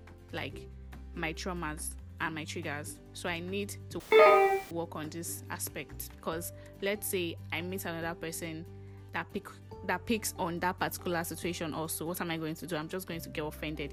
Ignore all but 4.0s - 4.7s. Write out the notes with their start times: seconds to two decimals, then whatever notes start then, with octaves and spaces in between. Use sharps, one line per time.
4.12 A4
4.19 D#5
4.26 G4